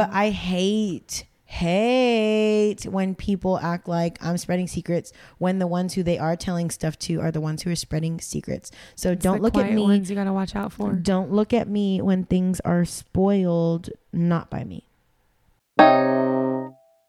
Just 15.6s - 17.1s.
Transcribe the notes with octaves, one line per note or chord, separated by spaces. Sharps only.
C3 D#4 C#5 E5 G5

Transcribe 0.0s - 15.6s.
But I hate hate when people act like I'm spreading secrets when the ones who they are telling stuff to are the ones who are spreading secrets. So It's don't look at me. Ones you gotta watch out for. Don't look at me when things are spoiled not by me.